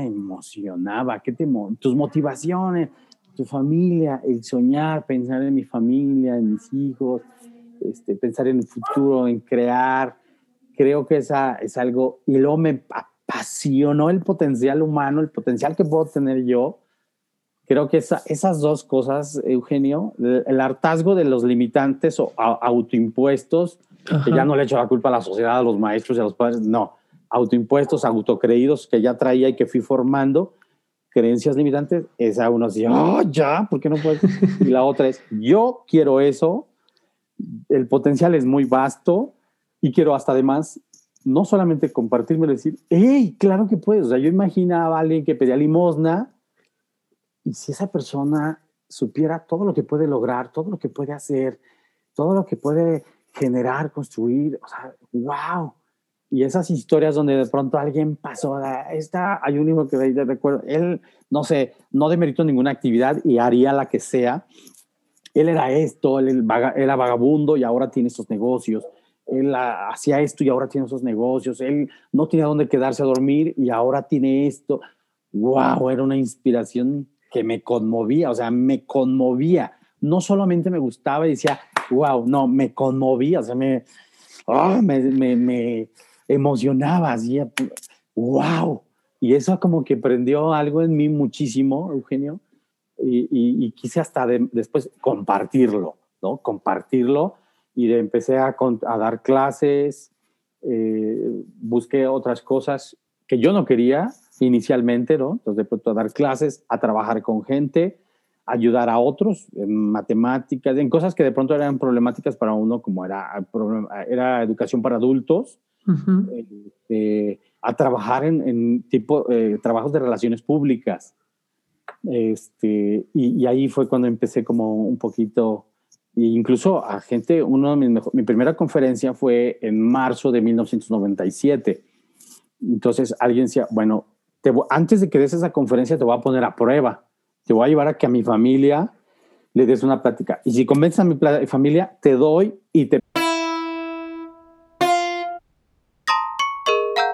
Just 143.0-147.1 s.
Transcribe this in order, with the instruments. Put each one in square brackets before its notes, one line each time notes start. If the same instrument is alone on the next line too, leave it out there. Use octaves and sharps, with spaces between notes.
[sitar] E4
F4
[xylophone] A5 A#5 C6 D#6 A#6
C#6 C#7
G#4 A#4 D#5 C#6
F5 F#5 A#5 E6 G6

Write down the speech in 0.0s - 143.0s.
emocionaba. ¿Qué te tus motivaciones? Tu familia, el soñar, pensar en mi familia, en mis hijos, este, pensar en el futuro, en crear. Creo que esa es algo. Y luego me apasionó el potencial humano, el potencial que puedo tener yo. Creo que esa, esas dos cosas, Eugenio, el, hartazgo de los limitantes o autoimpuestos, que ya no le echo la culpa a la sociedad, a los maestros y a los padres, no, autoimpuestos, autocreídos que ya traía y que fui formando, creencias limitantes, esa uno dice, oh, ya, ¿por qué no puedo? y la otra es, yo quiero eso, el potencial es muy vasto y quiero hasta además no solamente compartirme, decir, hey, claro que puedes. O sea, yo imaginaba a alguien que pedía limosna y si esa persona supiera todo lo que puede lograr, todo lo que puede hacer, todo lo que puede generar, construir, o sea, wow. Y esas historias donde de pronto alguien pasó, esta, hay un libro que recuerdo, él, no sé, no demeritó ninguna actividad y haría la que sea, él era esto, él era vagabundo y ahora tiene estos negocios. Él hacía esto y ahora tiene esos negocios. Él no tenía dónde quedarse a dormir y ahora tiene esto. ¡Wow! Era una inspiración que me conmovía, o sea, me conmovía. No solamente me gustaba y decía, wow, no, me conmovía, o sea, me, ah, me, me, me, emocionaba, así, wow. Y eso como que prendió algo en mí muchísimo, Eugenio, y, quise hasta después compartirlo, ¿no? Compartirlo y empecé a, dar clases, eh, busqué otras cosas que yo no quería inicialmente, ¿no? Entonces de pronto a dar clases, a trabajar con gente, ayudar a otros en matemáticas, en cosas que de pronto eran problemáticas para uno, como era, era educación para adultos, este, a trabajar en, tipo eh, trabajos de relaciones públicas. Este, y, ahí fue cuando empecé como un poquito, e incluso a gente, uno de mis mi primera conferencia fue en marzo de 1997. Entonces alguien decía, bueno, antes de que des esa conferencia te voy a poner a prueba, te voy a llevar a que a mi familia le des una plática. Y si convences a mi familia, te doy y te